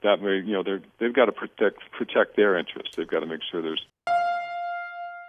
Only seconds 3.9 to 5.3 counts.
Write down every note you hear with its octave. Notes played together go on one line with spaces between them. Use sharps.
F5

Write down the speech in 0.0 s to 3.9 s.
that way you know they're they've got to protect protect their interests. They've got to make sure there's